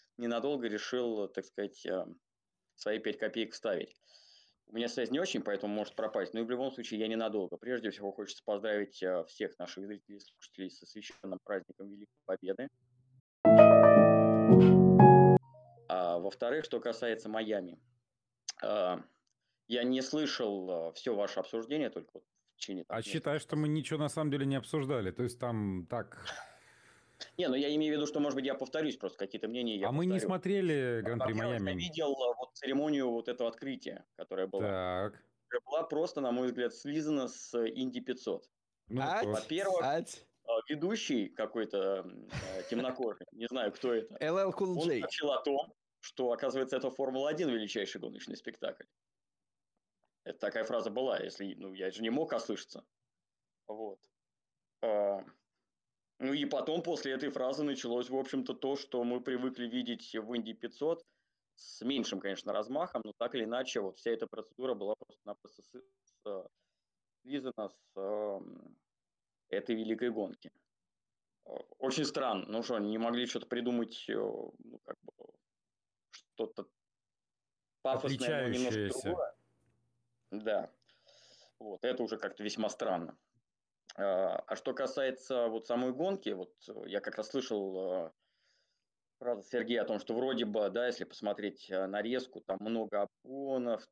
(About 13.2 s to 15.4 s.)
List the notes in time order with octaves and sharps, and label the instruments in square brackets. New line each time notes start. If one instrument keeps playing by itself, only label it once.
[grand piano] A2 E3 A3 E5
D#5
D5
D5
A2 E3 A3
F#2 C#3 F#3 A#3
F#2 C#3 F#3 A#3 G#5